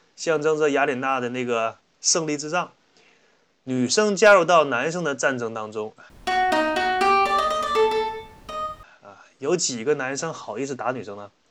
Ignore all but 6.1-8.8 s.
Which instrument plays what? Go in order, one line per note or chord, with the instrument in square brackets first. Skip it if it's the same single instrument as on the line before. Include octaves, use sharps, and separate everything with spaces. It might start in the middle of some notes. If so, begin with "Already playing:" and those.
[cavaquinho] F#4
D#4
F#4
G4
D5
D#5
D#5
D5
A4
A4
D#5